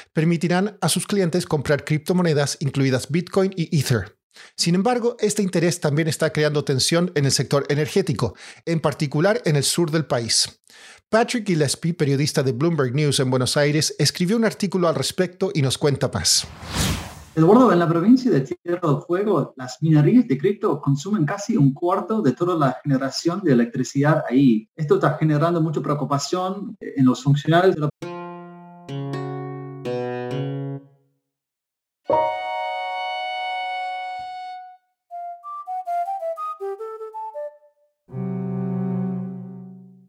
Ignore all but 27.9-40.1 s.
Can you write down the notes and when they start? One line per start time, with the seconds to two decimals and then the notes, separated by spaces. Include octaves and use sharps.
28.02 F3
28.89 C#3
29.13 F#4
29.85 B2
30.31 C#3
32.10 C#5 D#5 F#5 A#5
35.11 F5
35.44 D6
35.67 F#5
35.86 F5
36.06 G5
36.21 E5
36.37 D#6
36.60 G4
36.79 A4
36.99 A4
37.14 A5
37.34 D5
38.10 C3 F#3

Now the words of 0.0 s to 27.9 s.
permitirán a sus clientes comprar criptomonedas incluidas Bitcoin y Ether. Sin embargo, este interés también está creando tensión en el sector energético, en particular en el sur del país. Patrick Gillespie, periodista de Bloomberg News en Buenos Aires, escribió un artículo al respecto y nos cuenta más. Eduardo, en la provincia de Tierra del Fuego, las minerías de cripto consumen casi un cuarto de toda la generación de electricidad ahí. Esto está generando mucha preocupación en los funcionarios de la